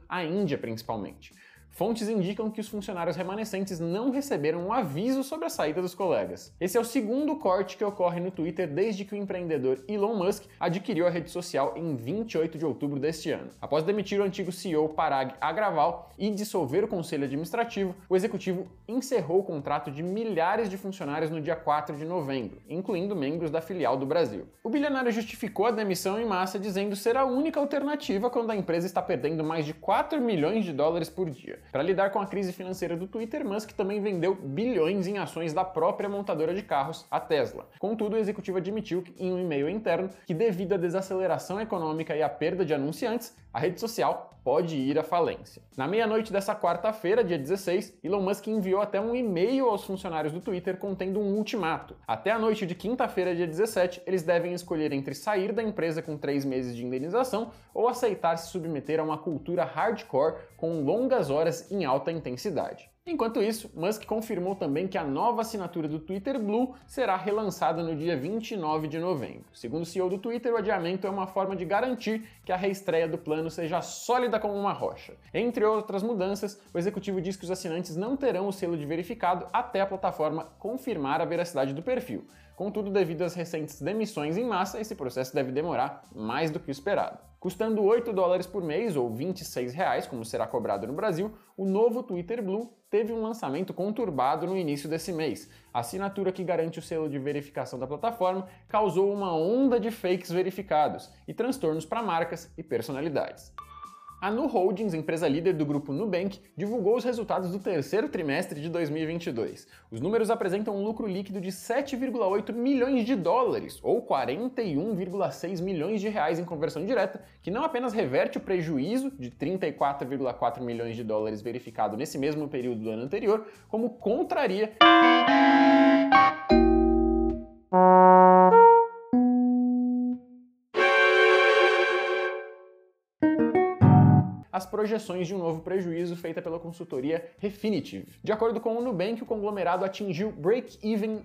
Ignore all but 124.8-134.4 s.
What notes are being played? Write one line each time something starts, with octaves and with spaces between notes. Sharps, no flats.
E4 C5 D5 F5
B3
C4 C#4 E4 E5 G#5
G3 D#4 G5 C#6
A1 A#3 E4 F#4 D#5 G5
F#3
A#4
B3
F#4 A4 C5 C#5 G5
D#4
A#3 D#4
F#4
G#2 B2 D3 F#3